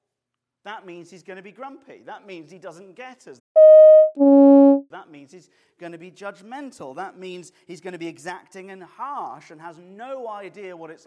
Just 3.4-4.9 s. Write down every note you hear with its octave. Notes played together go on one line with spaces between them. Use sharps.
D#5
C#4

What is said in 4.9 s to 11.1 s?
That means he's going to be judgmental. That means he's going to be exacting and harsh and has no idea what it's